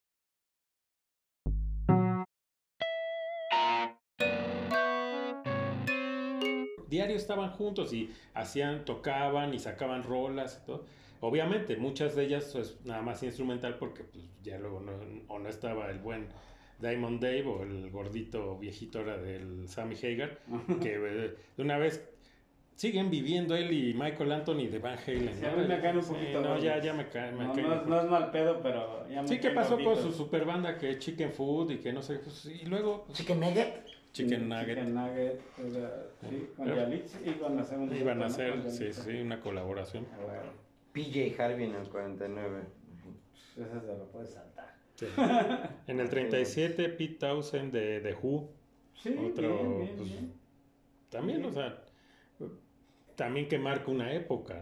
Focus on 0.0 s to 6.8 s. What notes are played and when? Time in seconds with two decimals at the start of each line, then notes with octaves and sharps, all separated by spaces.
1.46 G#1
1.89 A#2 F#3
2.82 E5
3.52 A#2 A#5
4.20 F#2 A#3 B3 B4 D5 D#7
4.71 B3 B4 E5 C#6 G6
5.12 C#4
5.46 G#2 C3 C#5
5.87 C4 C#5 A6 D#7
6.42 G#4 C#7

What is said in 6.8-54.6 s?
diario estaban juntos y hacían, tocaban y sacaban rolas y todo. Obviamente, muchas de ellas pues nada más instrumental porque pues, ya luego no, o no estaba el buen Diamond Dave o el gordito viejito era del Sammy Hagar, que eh, de una vez siguen viviendo él y Michael Anthony de Van Halen. Sí, ¿no? a mí me caen un Sí, poquito no, ya, ya me caen. me No, caen no es, mejor. no es mal pedo, pero ya me Sí, ¿qué pasó con su super banda que Chicken Food y que no sé? pues, y luego pues, Chicken Nugget. Chicken Nugget. Chicken Nugget, sí, con Yalitza iban a hacer un Iban a hacer, Con sí, sí, una colaboración. Ah, bueno, PJ Harvey en el 49. pues ese se lo puedes saltar. Sí. En el 37, Pete Townsend de The Who. Sí, Otro, bien, bien, pues, bien. También, o sea, también que marca una época,